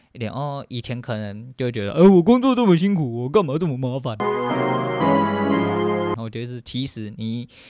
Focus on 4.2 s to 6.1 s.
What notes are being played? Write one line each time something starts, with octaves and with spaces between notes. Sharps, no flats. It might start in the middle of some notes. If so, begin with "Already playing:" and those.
Already playing: B2 G#3 B3 C6
C3 D#3 F#3 A#3 C6
G2 E3 G#3 C#4 B5
G#2 F3 G#3 C6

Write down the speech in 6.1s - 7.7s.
我觉得是，其实你